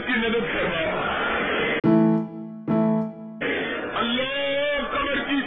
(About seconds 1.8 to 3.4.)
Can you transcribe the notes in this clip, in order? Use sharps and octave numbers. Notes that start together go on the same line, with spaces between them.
E3 A3 E4
E3 A3 E4